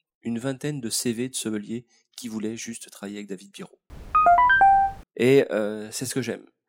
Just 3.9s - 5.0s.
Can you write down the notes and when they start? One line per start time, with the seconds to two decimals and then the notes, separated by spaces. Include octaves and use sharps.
4.15 D#6
4.26 F5
4.38 B5
4.50 G6
4.61 G5